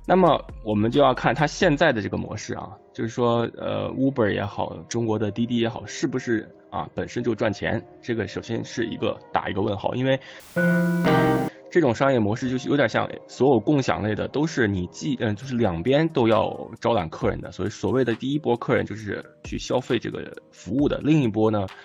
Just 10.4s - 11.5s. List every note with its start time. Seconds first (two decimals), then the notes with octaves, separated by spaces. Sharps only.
10.56 F3 E4 C5 F#6
11.05 C2 D#3 G4 E5